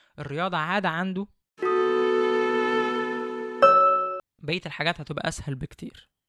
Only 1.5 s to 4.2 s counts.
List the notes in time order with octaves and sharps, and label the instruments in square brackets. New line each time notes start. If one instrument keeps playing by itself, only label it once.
[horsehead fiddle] B3 A4 [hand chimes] F#4 D#6
[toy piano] C#5 [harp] E6